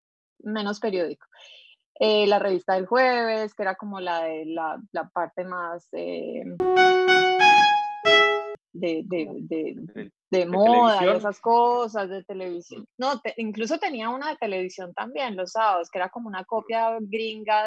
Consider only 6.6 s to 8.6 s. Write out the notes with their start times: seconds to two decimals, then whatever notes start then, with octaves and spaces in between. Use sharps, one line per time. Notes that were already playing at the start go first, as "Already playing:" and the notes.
Already playing: F#4
6.77 F#5
7.08 F#5
7.40 G#5
8.05 G#4 E5